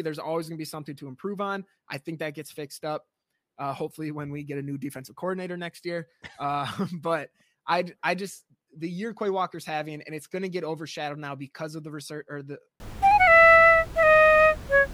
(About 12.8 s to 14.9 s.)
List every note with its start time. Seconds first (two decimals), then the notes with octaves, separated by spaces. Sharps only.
13.03 G5
13.11 G#5
13.19 F#5
13.27 E5
13.96 E5
14.03 D#5
14.70 C#5